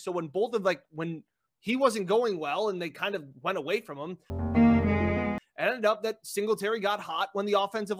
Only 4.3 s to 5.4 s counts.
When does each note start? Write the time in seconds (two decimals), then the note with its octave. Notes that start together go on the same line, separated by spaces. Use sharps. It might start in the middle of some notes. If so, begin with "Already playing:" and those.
Already playing: F1
4.39 D#2
4.54 D#3 A#3
4.70 F1
4.85 D3 G#3
5.00 F3
5.16 B3